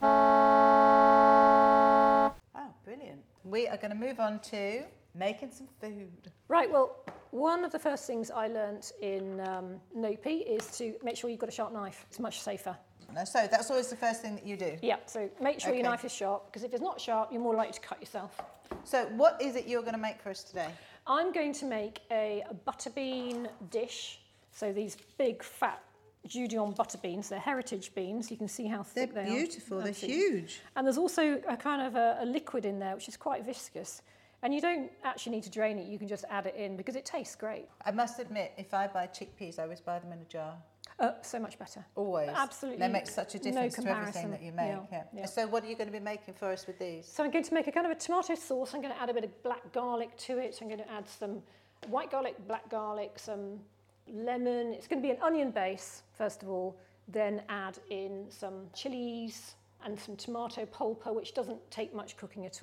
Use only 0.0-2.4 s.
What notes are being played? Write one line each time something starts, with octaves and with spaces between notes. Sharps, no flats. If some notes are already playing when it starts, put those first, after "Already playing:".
A3 C#4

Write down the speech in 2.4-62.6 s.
Oh, brilliant. We are going to move on to making some food. Right, well, one of the first things I learnt in um, NOPI is to make sure you've got a sharp knife. It's much safer. So, that's always the first thing that you do. Yeah, so make sure Okay. your knife is sharp because if it's not sharp, you're more likely to cut yourself. So, what is it you're going to make for us today? I'm going to make a, a butter bean dish. So these big fat Judion butter beans, they're heritage beans. You can see how thick they are. Absolutely. huge. And there's also a kind of a, a liquid in there which is quite viscous. And you don't actually need to drain it, you can just add it in because it tastes great. I must admit, if I buy chickpeas, I always buy them in a jar. Uh, so much better. Always. Absolutely They make such a no difference to everything that you make. Yeah, Yeah. yeah. So, what are you going to be making for us with these? So I'm going to make a kind of a tomato sauce. I'm going to add a bit of black garlic to it. I'm going to add some white garlic, black garlic, some lemon. It's going to be an onion base, first of all. Then add in some chilies and some tomato pulpa, which doesn't take much cooking at